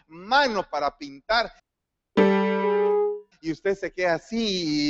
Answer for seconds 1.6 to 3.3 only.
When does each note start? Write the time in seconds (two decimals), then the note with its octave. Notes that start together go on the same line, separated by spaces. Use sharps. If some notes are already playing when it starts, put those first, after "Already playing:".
2.17 G3 G4 A4
2.64 G#4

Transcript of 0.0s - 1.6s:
mano para pintar